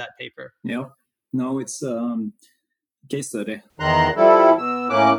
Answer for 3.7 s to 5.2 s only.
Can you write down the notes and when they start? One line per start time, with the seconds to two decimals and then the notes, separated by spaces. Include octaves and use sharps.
3.80 E2 D#3 A#5 C6 F#6
4.17 F3 G3 E4 A4
4.58 B2 E6
4.90 A2 A#3 C#4 D6 F#6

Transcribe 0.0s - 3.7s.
that paper? Yeah, no, it's um, case study